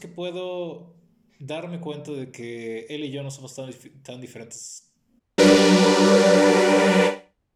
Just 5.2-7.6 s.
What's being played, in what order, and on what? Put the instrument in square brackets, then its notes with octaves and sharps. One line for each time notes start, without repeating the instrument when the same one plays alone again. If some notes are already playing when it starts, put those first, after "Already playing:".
[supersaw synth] F#3 G3 D4 A#4 B4 D5